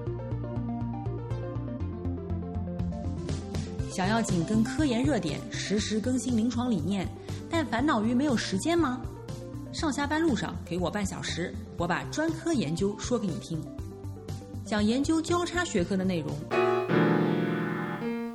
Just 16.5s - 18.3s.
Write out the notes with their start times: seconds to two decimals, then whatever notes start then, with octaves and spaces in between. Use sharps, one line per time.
16.51 A#2 F#4 G#4 E5 D#7
16.88 B2 D3 E3 F3 G#3 A#3
18.01 A#3